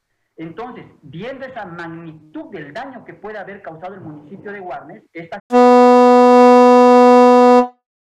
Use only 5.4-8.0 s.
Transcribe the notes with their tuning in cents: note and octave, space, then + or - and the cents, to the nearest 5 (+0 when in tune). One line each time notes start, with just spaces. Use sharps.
B3 +0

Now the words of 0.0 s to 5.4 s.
Entonces, viendo esa magnitud del daño que puede haber causado el municipio de Guarnes, esta